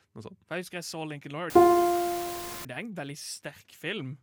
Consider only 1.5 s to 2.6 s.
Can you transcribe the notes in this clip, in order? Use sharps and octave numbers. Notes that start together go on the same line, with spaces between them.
F4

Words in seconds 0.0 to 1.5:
Noe sånt. Jeg husker jeg så Lincoln Lawyer.